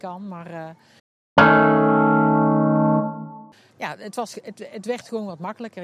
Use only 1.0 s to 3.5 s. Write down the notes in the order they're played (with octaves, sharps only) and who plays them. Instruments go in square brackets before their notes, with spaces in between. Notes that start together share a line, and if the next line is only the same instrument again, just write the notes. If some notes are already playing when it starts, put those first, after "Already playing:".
[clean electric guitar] D#3 A3 C#4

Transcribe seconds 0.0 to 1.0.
kan. Maar